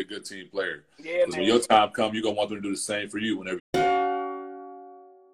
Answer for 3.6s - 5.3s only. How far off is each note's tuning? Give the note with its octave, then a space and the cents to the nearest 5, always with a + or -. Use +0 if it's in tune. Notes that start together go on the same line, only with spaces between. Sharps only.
C#4 +35 F#4 +35 F5 +35